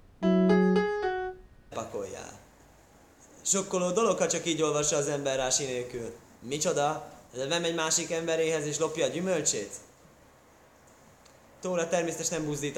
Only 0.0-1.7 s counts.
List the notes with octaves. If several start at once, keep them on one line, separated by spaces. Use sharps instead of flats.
F#3 E4
G#4
G#4
F#4